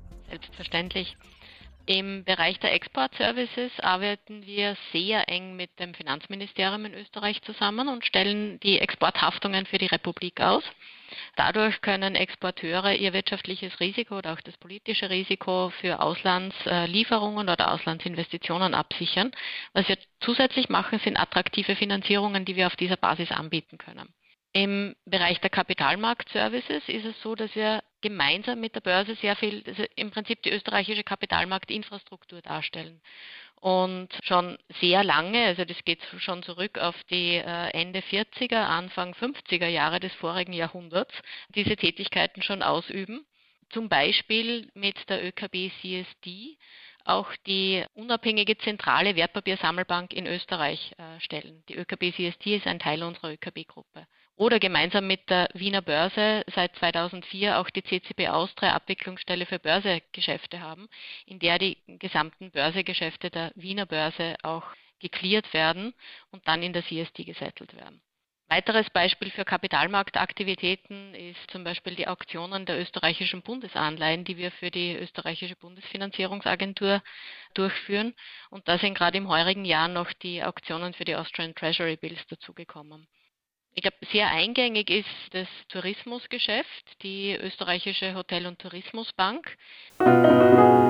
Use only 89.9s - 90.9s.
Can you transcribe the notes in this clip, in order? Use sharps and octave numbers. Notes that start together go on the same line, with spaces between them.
F#4
B2 F4
D#4
B2
F#4
B2
G#4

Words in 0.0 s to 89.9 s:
Selbstverständlich. Im Bereich der Exportservices arbeiten wir sehr eng mit dem Finanzministerium in Österreich zusammen und stellen die Exporthaftungen für die Republik aus. Dadurch können Exporteure ihr wirtschaftliches Risiko oder auch das politische Risiko für Auslandslieferungen oder Auslandsinvestitionen absichern. Was wir zusätzlich machen, sind attraktive Finanzierungen, die wir auf dieser Basis anbieten können. Im Bereich der Kapitalmarktservices ist es so, dass wir gemeinsam mit der Börse sehr viel, also im Prinzip die österreichische Kapitalmarktinfrastruktur darstellen. Und schon sehr lange, also das geht schon zurück auf die äh, Ende 40er, Anfang 50er Jahre des vorigen Jahrhunderts, diese Tätigkeiten schon ausüben. Zum Beispiel mit der ÖKB CSD auch die unabhängige zentrale Wertpapiersammelbank in Österreich äh, stellen. Die ÖKB CSD ist ein Teil unserer ÖKB-Gruppe oder gemeinsam mit der Wiener Börse seit 2004 auch die CCB Austria Abwicklungsstelle für Börsegeschäfte haben, in der die gesamten Börsegeschäfte der Wiener Börse auch geklärt werden und dann in der CSD gesettelt werden. Weiteres Beispiel für Kapitalmarktaktivitäten ist zum Beispiel die Auktionen der österreichischen Bundesanleihen, die wir für die österreichische Bundesfinanzierungsagentur durchführen. Und da sind gerade im heurigen Jahr noch die Auktionen für die Austrian Treasury Bills dazugekommen. Ich glaube, sehr eingängig ist das Tourismusgeschäft, die österreichische Hotel- und Tourismusbank,